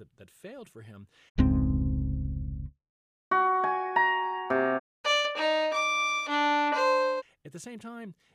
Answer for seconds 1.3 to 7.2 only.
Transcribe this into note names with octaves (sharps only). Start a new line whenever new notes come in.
F1 C#2 G#2 C4
F#4
G#5
A#5
C3
D5
D#4
D6
D4
C5